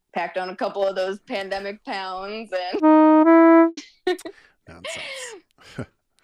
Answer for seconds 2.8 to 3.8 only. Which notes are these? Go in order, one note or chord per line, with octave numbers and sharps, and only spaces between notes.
D#4
E4